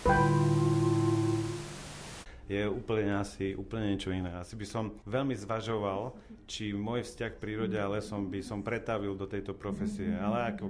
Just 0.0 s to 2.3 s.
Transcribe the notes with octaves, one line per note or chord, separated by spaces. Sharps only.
A2 D3 G3 F4 B4 G5